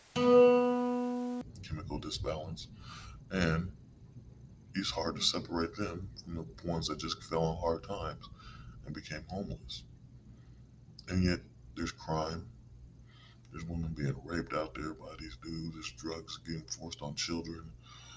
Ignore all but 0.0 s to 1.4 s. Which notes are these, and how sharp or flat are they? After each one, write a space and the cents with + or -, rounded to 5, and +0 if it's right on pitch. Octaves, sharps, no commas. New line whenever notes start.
B3 -5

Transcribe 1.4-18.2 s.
chemical disbalance. And it's hard to separate them from the ones that just fell on hard times and became homeless. And yet there's crime. There's women being raped out there by these dudes. There's drugs getting forced on children